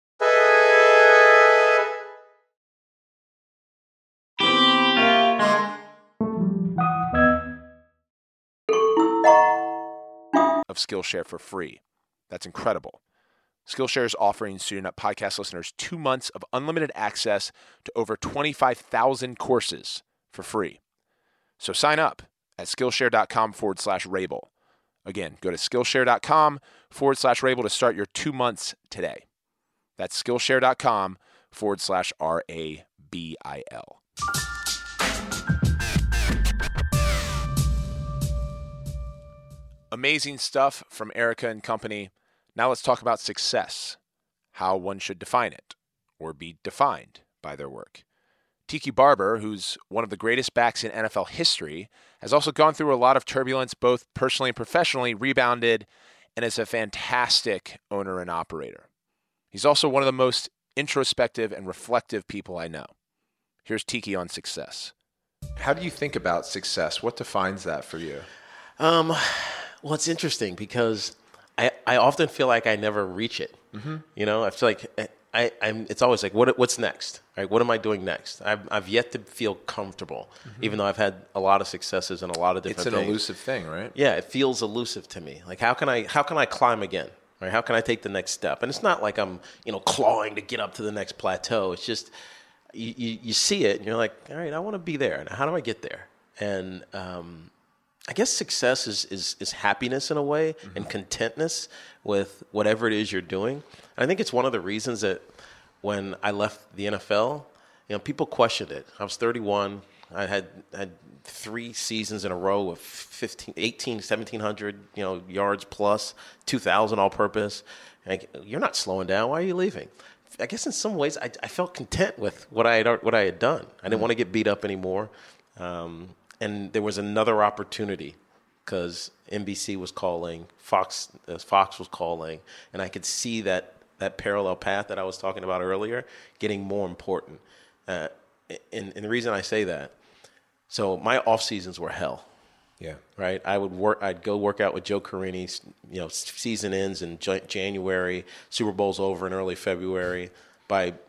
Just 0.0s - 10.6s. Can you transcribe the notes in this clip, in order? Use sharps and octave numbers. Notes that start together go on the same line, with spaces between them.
G#4 A4 B4 D#5 E5 G#5
E3 B3 C4 G4 B5
A#3 F4 C#5 E5
D3 G#3 C6
A3
F3 G3
E3 F#5 D#6
D#2 B3 D#5 E6 G#6
A4 C#6
E4 E6
D#5 F#5 A#5 C#6
D4 F4 E5 D#6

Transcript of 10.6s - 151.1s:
of Skillshare for free. That's incredible. Skillshare is offering Suiting Up podcast listeners two months of unlimited access to over 25,000 courses for free. So sign up at Skillshare.com forward slash Rabil. Again, go to Skillshare.com forward slash Rabil to start your two months today. That's Skillshare.com forward slash R A B I L. Amazing stuff from Erika and company. Now let's talk about success, how one should define it, or be defined by their work. Tiki Barber, who's one of the greatest backs in NFL history, has also gone through a lot of turbulence, both personally and professionally, rebounded, and is a fantastic owner and operator. He's also one of the most introspective and reflective people I know. Here's Tiki on success. How do you think about success? What defines that for you? Um, well, it's interesting because I, I often feel like I never reach it. Mm-hmm. You know, I feel like eh, I, I'm, it's always like, what, what's next? Right? What am I doing next? I've, I've yet to feel comfortable, mm-hmm. even though I've had a lot of successes and a lot of different. It's an things. elusive thing, right? Yeah, it feels elusive to me. Like, how can I, how can I climb again? Right? How can I take the next step? And it's not like I'm, you know, clawing to get up to the next plateau. It's just you, you, you see it and you're like, all right, I want to be there. Now, how do I get there? And um, I guess success is, is, is happiness in a way mm-hmm. and contentness with whatever it is you're doing. And I think it's one of the reasons that when I left the NFL, you know, people questioned it. I was 31. I had had three seasons in a row of 15, 18, 1700, you know, yards plus, 2000 all purpose. Like, you're not slowing down. Why are you leaving? I guess in some ways I, I felt content with what I had what I had done. I didn't mm-hmm. want to get beat up anymore. Um, and there was another opportunity because NBC was calling, Fox uh, Fox was calling, and I could see that that parallel path that I was talking about earlier getting more important. Uh, and, and the reason I say that, so my off seasons were hell. Yeah. Right. I would work. I'd go work out with Joe Carini. You know, season ends in January. Super Bowl's over in early February by